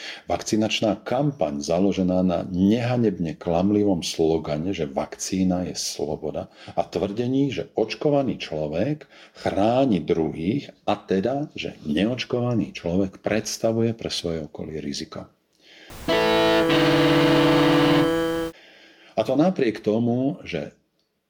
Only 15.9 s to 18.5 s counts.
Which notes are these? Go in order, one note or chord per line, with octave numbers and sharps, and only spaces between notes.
E3 E4 A4
D3 D#4